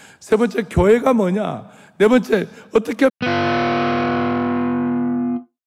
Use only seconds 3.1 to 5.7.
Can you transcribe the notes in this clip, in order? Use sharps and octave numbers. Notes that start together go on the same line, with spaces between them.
B3 F4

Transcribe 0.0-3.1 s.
세 번째, 교회가 뭐냐? 네 번째, 어떻게